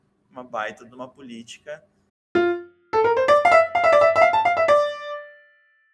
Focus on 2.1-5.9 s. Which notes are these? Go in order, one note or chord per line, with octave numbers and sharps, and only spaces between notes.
F4
A4
A#4
C5
D5
F5
E5
F5
E5
D5
E5
E5
F5
A5
F5
E5
D5